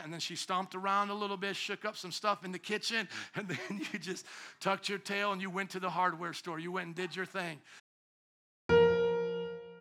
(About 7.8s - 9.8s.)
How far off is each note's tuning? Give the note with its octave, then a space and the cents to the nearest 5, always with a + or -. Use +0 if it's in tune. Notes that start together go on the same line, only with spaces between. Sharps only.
F3 +5 A#4 +10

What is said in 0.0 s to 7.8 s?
And then she stomped around a little bit, shook up some stuff in the kitchen, and then you just tucked your tail and you went to the hardware store. You went and did your thing.